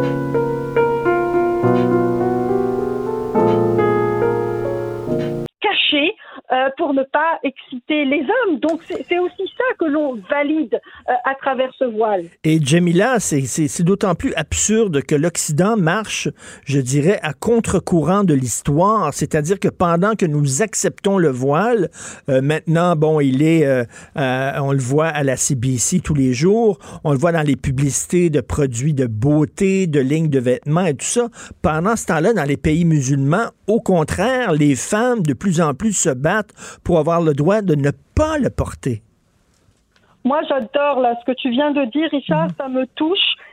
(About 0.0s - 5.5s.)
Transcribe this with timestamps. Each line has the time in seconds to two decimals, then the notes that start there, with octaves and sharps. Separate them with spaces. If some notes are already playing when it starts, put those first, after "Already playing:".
Already playing: C#3 F3 A#3 C#4 B4
0.34 A#4
0.76 A#4
1.05 F4
1.34 F4
1.63 B2 F#3 B3 F4
1.91 F4
2.20 F#4
2.49 G4
2.78 G#4
3.06 A4
3.35 A#2 F3 G#3 A4
3.78 G#4
4.22 A#4
4.65 C#5
5.07 D3 F3 A#3 D#5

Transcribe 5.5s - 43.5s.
caché euh, pour ne pas exciter les hommes. Donc c'est aussi ça que l'on valide euh, à travers ce voile. Et Jamila, c'est d'autant plus absurde que l'Occident marche, je dirais, à contre-courant de l'histoire. C'est-à-dire que pendant que nous acceptons le voile, euh, maintenant, bon, il est, on le voit à la CBC tous les jours, on le voit dans les publicités de produits de beauté, de lignes de vêtements et tout ça. Pendant ce temps-là, dans les pays musulmans, au contraire, les femmes de plus en plus se battent pour avoir le droit de ne pas le porter. Moi, j'adore là ce que tu viens de dire, Richard, mhm. ça me touche